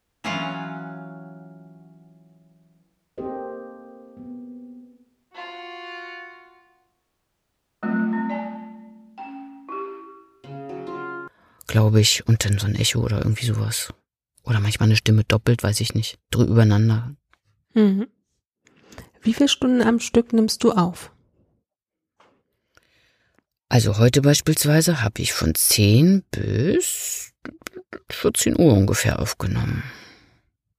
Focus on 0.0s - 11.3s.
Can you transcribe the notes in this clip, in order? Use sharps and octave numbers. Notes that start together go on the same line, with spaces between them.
E3 F#3 C#4 F4 F5 F#5
A#3 C4 G4 A4 C5 D#5
B3
F4 F#4
F#3 G3 A3 C4 F4
C4
D5 G#5 A5
C#4 G5
E4 G4
C#3
F#3
F4